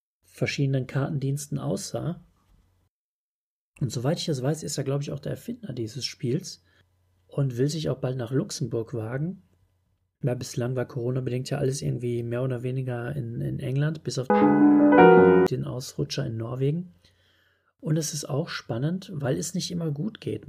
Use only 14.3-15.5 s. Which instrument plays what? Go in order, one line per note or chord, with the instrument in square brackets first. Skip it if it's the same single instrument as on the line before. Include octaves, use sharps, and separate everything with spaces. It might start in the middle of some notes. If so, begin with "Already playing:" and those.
Already playing: [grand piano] G#3 [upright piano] G#4 B4
[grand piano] D2
D3
D4
[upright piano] B4
[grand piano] F3 [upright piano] F#4 A#4
[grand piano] F#2